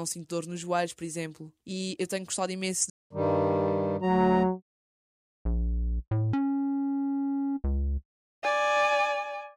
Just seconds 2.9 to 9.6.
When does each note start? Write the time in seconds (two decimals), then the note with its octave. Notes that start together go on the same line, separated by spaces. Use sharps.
3.13 G2 D#3 G3
4.02 D2 F#3 A#5
5.45 A#1
6.11 A2
6.33 C#4
7.64 C#2
8.44 D5 G#5